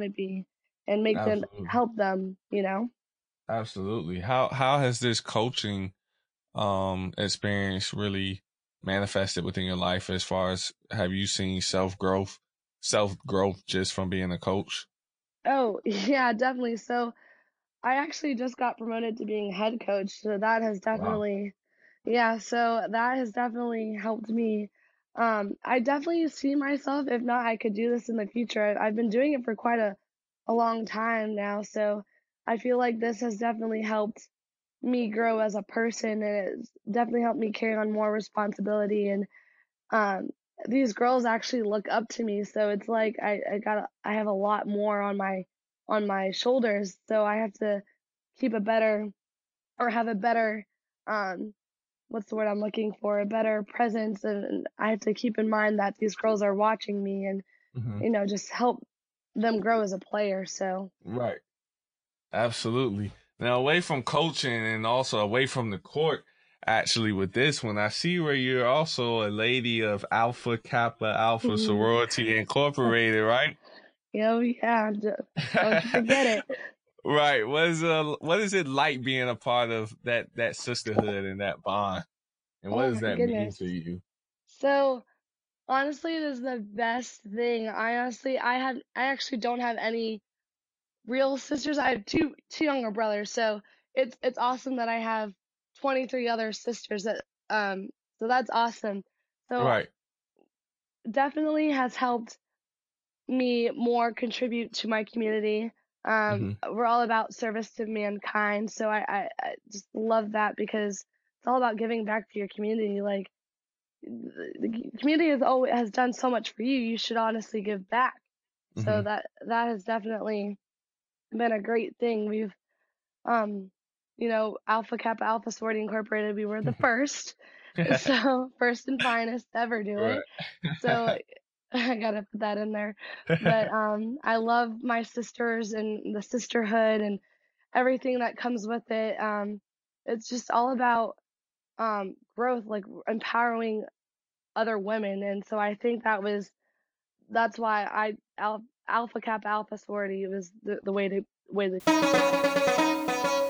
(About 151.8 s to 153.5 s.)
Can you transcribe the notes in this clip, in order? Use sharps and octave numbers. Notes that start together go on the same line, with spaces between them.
D#4
C#4
B3
C#4
C#4
C#4
C#4
B3
D#4
B3
C#4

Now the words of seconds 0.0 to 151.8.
to be and make them help them, you know? Absolutely. How how has this coaching um experience really manifested within your life as far as have you seen self growth self growth just from being a coach? Oh, yeah, definitely. So I actually just got promoted to being head coach. So that has definitely, yeah, so that has definitely helped me. Um, I definitely see myself, if not, I could do this in the future. I've been doing it for quite a, a long time now. So I feel like this has definitely helped me grow as a person and it's definitely helped me carry on more responsibility and um these girls actually look up to me so it's like I, I got I have a lot more on my on my shoulders so I have to keep a better or have a better um what's the word I'm looking for a better presence and, I have to keep in mind that these girls are watching me and Mhm. you know just help them grow as a player so Right. Absolutely. Now, away from coaching and also away from the court, actually, with this one, I see where you're also a lady of Alpha Kappa Alpha Mhm. Sorority Incorporated, right? know yeah don't forget it Right. What is uh what is it like being a part of that that sisterhood and that bond? And what Oh does that mean goodness. to you? So honestly, it is the best thing. I honestly, I had, I actually don't have any real sisters. I have two, two younger brothers. So it's, it's awesome that I have 23 other sisters that, um, so that's awesome. So Right. definitely has helped me more contribute to my community. Um, we're all about service to mankind. So I, I, I just love that because it's all about giving back to your community. Like, the community has always has done so much for you. You should honestly give back. So Mhm. that that has definitely been a great thing. We've um you know, Alpha Kappa Alpha Sorority Incorporated, we were the first. so first and finest ever do it. So I gotta put that in there. But um, I love my sisters and the sisterhood and everything that comes with it. Um, it's just all about um, growth, like empowering other women. And so I think that was that's why I Al, Alpha Kappa Alpha sorority was the, the way to way to